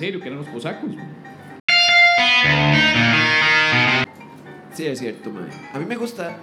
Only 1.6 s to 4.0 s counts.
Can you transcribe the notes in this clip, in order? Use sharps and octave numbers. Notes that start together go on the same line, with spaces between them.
F5
F5
B3
D2
D#4
A#2
D#3
D#3
B2
C3